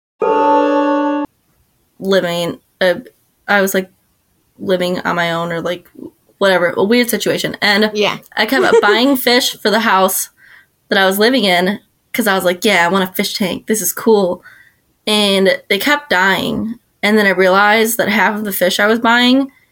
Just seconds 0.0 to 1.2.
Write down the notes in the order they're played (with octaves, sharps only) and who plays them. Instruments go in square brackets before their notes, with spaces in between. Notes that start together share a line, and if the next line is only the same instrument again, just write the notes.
[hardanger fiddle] D4 C#5 [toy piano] A4 B4 [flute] A5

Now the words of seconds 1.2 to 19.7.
living. Uh, I was like living on my own or like whatever, a weird situation. And Yeah, I kept buying fish for the house that I was living in because I was like, yeah, I want a fish tank. This is cool. And they kept dying. And then I realized that half of the fish I was buying